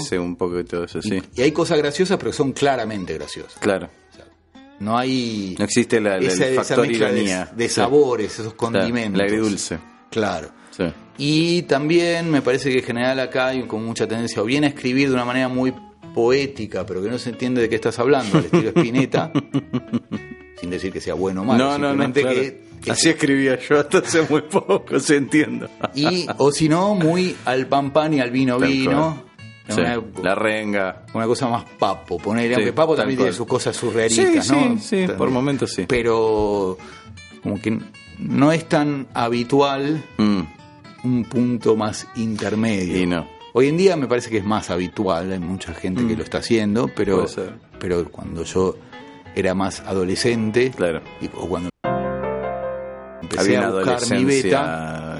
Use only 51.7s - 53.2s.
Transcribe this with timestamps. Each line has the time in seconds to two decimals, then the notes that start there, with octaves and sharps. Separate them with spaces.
51.84 C2 C3 F3 C5 F5
52.04 C5
52.23 A4 D5
52.43 C5 F5
52.63 C5